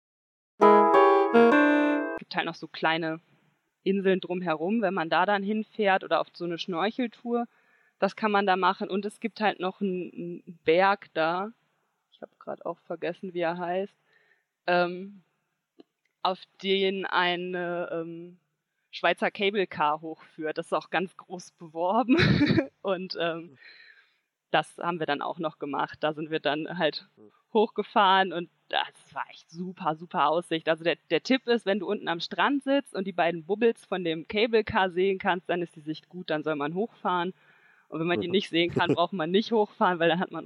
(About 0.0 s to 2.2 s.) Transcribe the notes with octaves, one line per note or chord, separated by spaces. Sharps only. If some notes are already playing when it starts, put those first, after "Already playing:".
G#3 E4 G#4 A#4
G4 C#5
A#3
D4 C5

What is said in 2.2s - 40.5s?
gibt halt noch so kleine Inseln drumherum, wenn man da dann hinfährt oder auf so eine Schnorcheltour, das kann man da machen. Und es gibt halt noch einen, einen Berg da, ich habe gerade auch vergessen, wie er heißt, ähm, auf den eine ähm, Schweizer Cable Car hochführt. Das ist auch ganz groß beworben. und ähm, das haben wir dann auch noch gemacht. Da sind wir dann halt hochgefahren und das war echt super, super Aussicht. Also der, der Tipp ist, wenn du unten am Strand sitzt und die beiden Bubbles von dem Cable Car sehen kannst, dann ist die Sicht gut, dann soll man hochfahren. Und wenn man die nicht sehen kann, braucht man nicht hochfahren, weil dann hat man